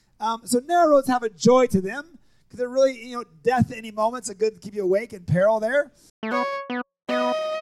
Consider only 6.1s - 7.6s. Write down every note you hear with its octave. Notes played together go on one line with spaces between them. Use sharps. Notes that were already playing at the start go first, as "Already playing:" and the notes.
A3
B3 C#5
B3
B3 D#5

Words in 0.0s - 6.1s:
Um, so narrow roads have a joy to them because they're really, you know, death at any moment. It's good to keep you awake in peril there.